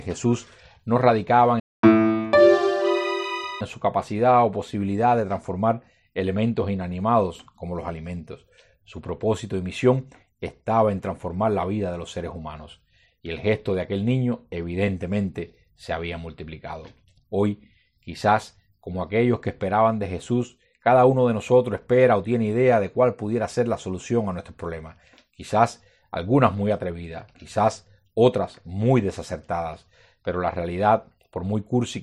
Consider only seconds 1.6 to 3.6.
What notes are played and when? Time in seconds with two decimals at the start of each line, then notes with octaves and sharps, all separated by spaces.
1.83 A2
2.33 F4 G4 D5
2.77 B5 D#6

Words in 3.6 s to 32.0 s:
en su capacidad o posibilidad de transformar elementos inanimados como los alimentos. Su propósito y misión estaba en transformar la vida de los seres humanos, y el gesto de aquel niño evidentemente se había multiplicado. Hoy, quizás, como aquellos que esperaban de Jesús, cada uno de nosotros espera o tiene idea de cuál pudiera ser la solución a nuestros problemas. Quizás algunas muy atrevidas, quizás otras muy desacertadas, pero la realidad, por muy cursi